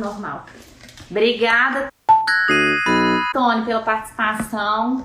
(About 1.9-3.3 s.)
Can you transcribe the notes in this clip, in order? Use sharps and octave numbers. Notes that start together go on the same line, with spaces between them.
A5
E6 F#6 G#6 A#6
D2 D#6 C7 D#7
B1 B5 A6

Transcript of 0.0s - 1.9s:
normal. Obrigada,